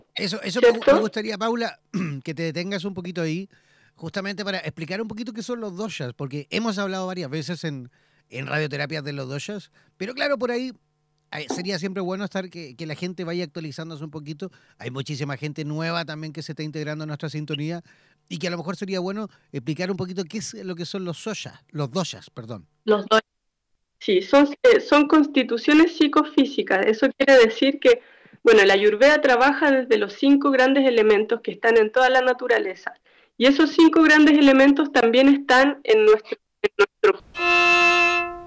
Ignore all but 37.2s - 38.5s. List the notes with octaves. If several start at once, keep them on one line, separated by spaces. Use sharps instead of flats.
F4 E6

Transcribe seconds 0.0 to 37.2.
Eso, eso me gustaría, Paula, que te detengas un poquito ahí, justamente para explicar un poquito qué son los doshas, porque hemos hablado varias veces en, en radioterapias de los doshas, pero claro, por ahí sería siempre bueno estar que, la gente vaya actualizándose un poquito. Hay muchísima gente nueva también que se está integrando a nuestra sintonía y que a lo mejor sería bueno explicar un poquito qué es lo que son los soyas, los doshas, perdón. Los doshas. Sí, son, eh, son constituciones psicofísicas. Eso quiere decir que, bueno, la Ayurveda trabaja desde los cinco grandes elementos que están en toda la naturaleza. Y esos cinco grandes elementos también están en nuestro, nuestro